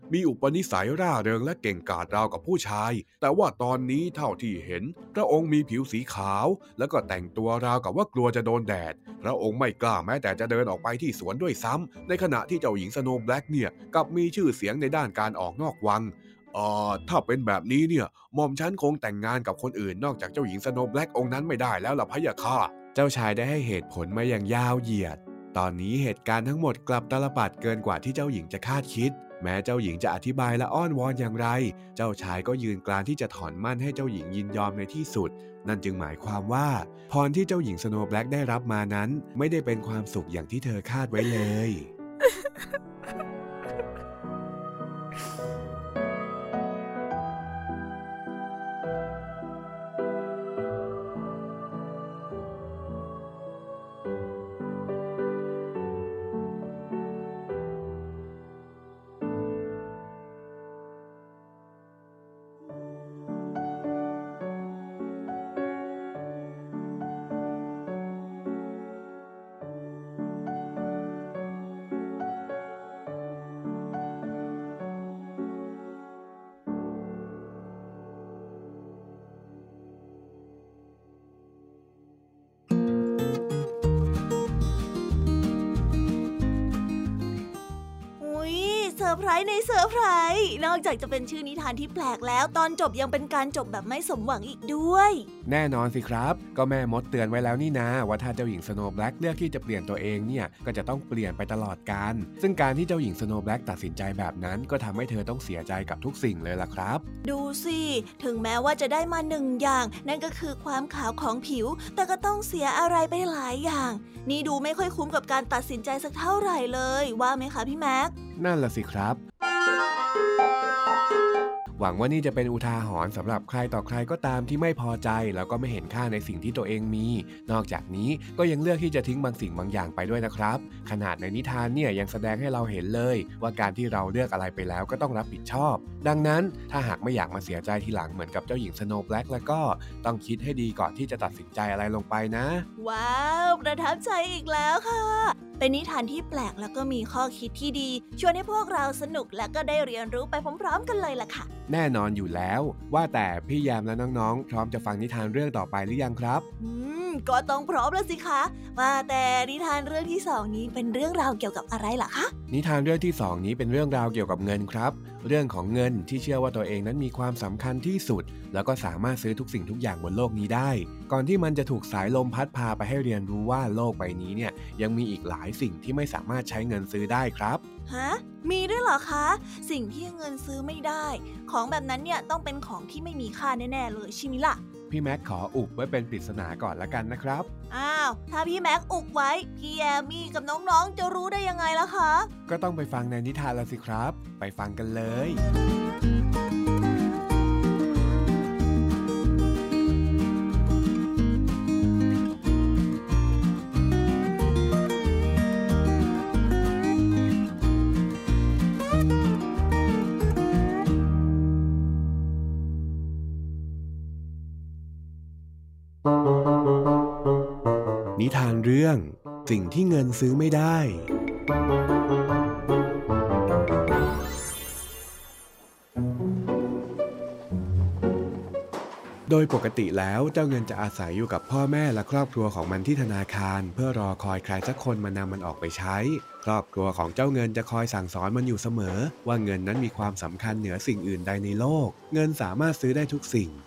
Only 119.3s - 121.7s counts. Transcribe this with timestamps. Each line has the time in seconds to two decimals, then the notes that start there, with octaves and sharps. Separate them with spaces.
119.42 F4 G5
119.60 F4
119.67 C5
119.78 D#4
119.90 A#5
119.96 C4
120.15 G#4
120.39 G5
120.62 C5
120.87 A#5
121.10 G#4
121.34 G5